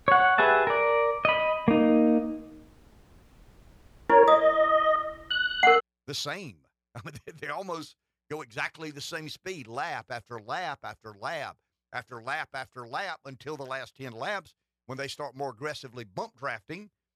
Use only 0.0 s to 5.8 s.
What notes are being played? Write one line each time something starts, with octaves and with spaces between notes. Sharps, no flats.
C#5 F#5
G4 G#4 B4 E5 A5
A#4 D5
D#5 B5
A#3 D#4
E4 A#4 C#5
D#5 D#6
F#6
A#4 F#5